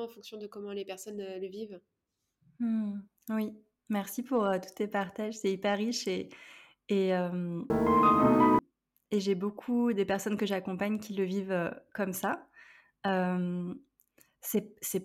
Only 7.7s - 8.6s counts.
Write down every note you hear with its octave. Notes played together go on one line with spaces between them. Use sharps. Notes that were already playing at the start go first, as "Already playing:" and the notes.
Already playing: D#2 D#3 A3 E4
C6
D#6
B2 A3 D#4
B5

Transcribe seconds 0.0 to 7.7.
en fonction de comment les personnes euh, le vivent? Mmh, Oui, merci pour tous tes partages, c'est hyper riche et, et